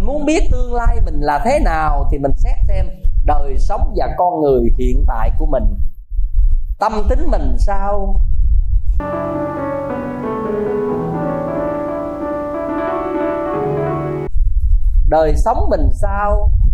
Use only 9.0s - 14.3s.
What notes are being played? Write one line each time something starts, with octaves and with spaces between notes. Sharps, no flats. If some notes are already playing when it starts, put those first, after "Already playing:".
Already playing: F#1 F#2 F#3 D4
E4
D4
D4
C#4
B3
A3
G#3
B3
B1 A2 E3 B3
D4
C#4
E4
D4
E4
D4
E4
D4
E4
F#4
D4
E4
F#4
E1 D2 D3 G#4
E4
F#4